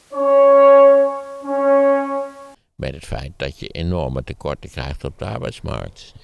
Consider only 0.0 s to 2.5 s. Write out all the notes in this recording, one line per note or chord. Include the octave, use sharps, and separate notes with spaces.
C#4 C#5
C#4 C#5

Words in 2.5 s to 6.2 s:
met het feit dat je enorme tekorten krijgt op de arbeidsmarkt.